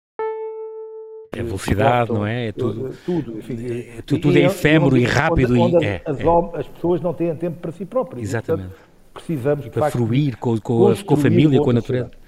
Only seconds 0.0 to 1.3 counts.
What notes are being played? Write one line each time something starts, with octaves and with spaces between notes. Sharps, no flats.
A4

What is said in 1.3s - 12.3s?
É velocidade, não é? É tudo... tudo, enfim, é, tudo, tudo é efêmero e rápido onde, onde e. As, é, as, pessoas não têm tempo para si próprias. Exatamente. portanto, precisamos. para fruir com, com, com a família, com a natureza.